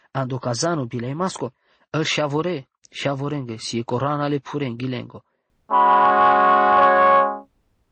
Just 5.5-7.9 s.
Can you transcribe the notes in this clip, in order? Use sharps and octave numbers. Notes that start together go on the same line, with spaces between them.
G#3 C#4 F#4 B5
C#5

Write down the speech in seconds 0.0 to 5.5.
ando kazano bile masco, îl șavore, șavorenge, si e corana le pure ghilengo.